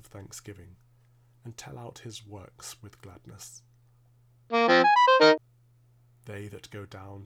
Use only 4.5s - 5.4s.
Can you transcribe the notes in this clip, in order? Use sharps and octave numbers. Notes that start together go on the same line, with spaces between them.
A#3
F3 C4
G#5
B5
C5
D#4 A#4 D#5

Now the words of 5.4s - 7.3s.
They that go down